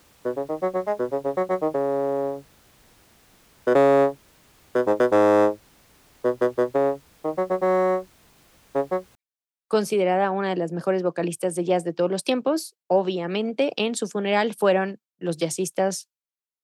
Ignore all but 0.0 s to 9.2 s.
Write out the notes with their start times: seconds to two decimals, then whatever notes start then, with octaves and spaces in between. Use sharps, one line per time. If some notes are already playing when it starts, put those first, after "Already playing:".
0.25 B2
0.36 C#3
0.49 D#3
0.62 F#3
0.74 F#3
0.87 G#3
0.99 B2
1.12 C#3
1.24 C#3
1.37 F#3
1.49 F#3
1.62 D#3
1.74 C#3
3.67 B2
3.75 C#3
4.75 B2
4.87 G#2
5.00 B2
5.12 G#2
6.24 B2
6.41 B2
6.58 B2
6.74 C#3
7.24 D#3
7.38 F#3
7.50 F#3
7.62 F#3
8.75 C#3
8.91 F#3